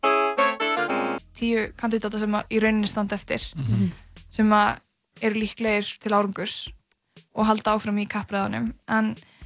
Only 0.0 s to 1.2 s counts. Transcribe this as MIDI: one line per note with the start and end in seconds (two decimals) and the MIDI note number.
0.03 0.29 61
0.03 0.29 64
0.03 0.29 68
0.37 0.51 57
0.37 0.51 60
0.37 0.51 73
0.59 0.73 62
0.59 0.73 64
0.59 0.73 69
0.76 0.85 50
0.76 0.85 58
0.76 0.85 65
0.87 1.15 46
0.87 1.15 55
0.87 1.15 56
0.87 1.15 60
0.87 1.15 61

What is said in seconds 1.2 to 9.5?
tíu kandidáta sem að í rauninni standa eftir Mhm. sem að eru líklegir til árangurs og halda áfram í kappræðanum en,